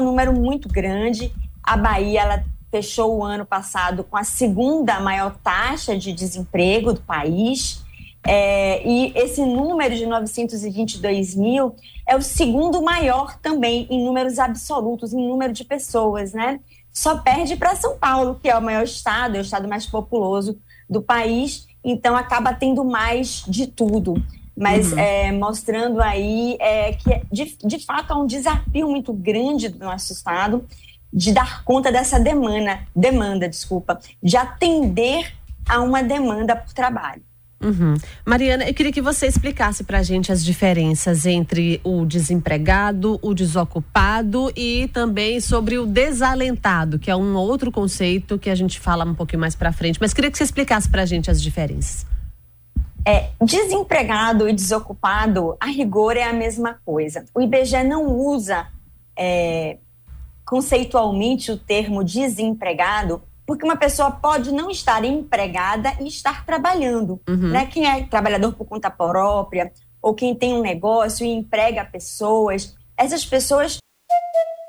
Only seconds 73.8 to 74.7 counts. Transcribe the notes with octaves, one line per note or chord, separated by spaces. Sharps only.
F5
E5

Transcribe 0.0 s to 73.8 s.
um número muito grande. A Bahia ela fechou o ano passado com a segunda maior taxa de desemprego do país. É, e esse número de 922 mil é o segundo maior também em números absolutos, em número de pessoas, né? Só perde para São Paulo, que é o maior estado, é o estado mais populoso do país, então acaba tendo mais de tudo. Mas uhum. é, mostrando aí é, que, de, de fato, é um desafio muito grande do nosso Estado de dar conta dessa demanda, demanda, desculpa, de atender a uma demanda por trabalho. Uhum. Mariana, eu queria que você explicasse para a gente as diferenças entre o desempregado, o desocupado e também sobre o desalentado, que é um outro conceito que a gente fala um pouquinho mais para frente. Mas queria que você explicasse para a gente as diferenças. É, desempregado e desocupado, a rigor, é a mesma coisa. O IBGE não usa é, conceitualmente o termo desempregado porque uma pessoa pode não estar empregada e estar trabalhando, uhum. né? Quem é trabalhador por conta própria ou quem tem um negócio e emprega pessoas, essas pessoas